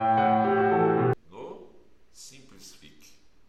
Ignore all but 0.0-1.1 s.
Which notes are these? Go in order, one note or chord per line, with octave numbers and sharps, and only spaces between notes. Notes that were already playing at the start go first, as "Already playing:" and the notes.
Already playing: A2 G5
A2 F#5
A2 G4
F#4
E3 A4
F#4
B2 G4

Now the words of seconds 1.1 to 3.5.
no simplifique.